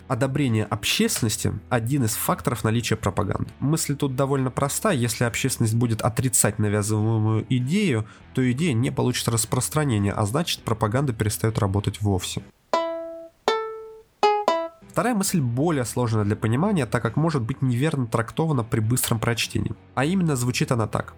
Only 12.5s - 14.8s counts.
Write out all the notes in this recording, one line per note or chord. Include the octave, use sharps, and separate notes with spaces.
E4
A4
G#4
E4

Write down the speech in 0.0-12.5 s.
Одобрение общественности– один из факторов наличия пропаганды. Мысль тут довольно проста. Если общественность будет отрицать навязываемую идею, то идея не получит распространения, а значит пропаганда перестает работать вовсе.